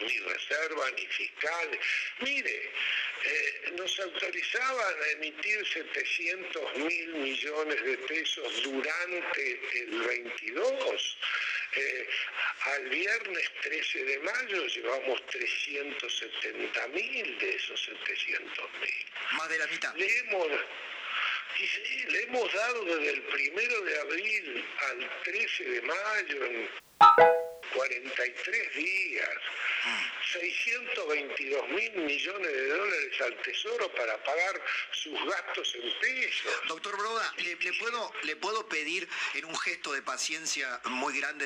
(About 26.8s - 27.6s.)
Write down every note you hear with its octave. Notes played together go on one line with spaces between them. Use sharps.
G#5 A#5 D#6 E6
B4 E5 G#5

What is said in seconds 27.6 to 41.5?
43 días 622 mil millones de dólares al Tesoro para pagar sus gastos en pesos. Doctor Broda, ¿le, le puedo, ¿le puedo pedir en un gesto de paciencia muy grande